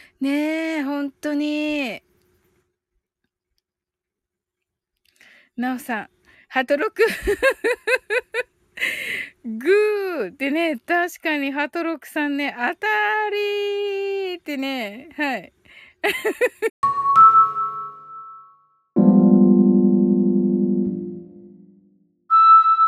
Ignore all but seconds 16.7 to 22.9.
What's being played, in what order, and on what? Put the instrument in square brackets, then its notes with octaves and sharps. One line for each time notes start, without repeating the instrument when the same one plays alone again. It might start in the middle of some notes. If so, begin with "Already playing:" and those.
[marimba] C#6
E6
[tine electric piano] F3 G3 G#3 B3 D4 F4
[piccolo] E6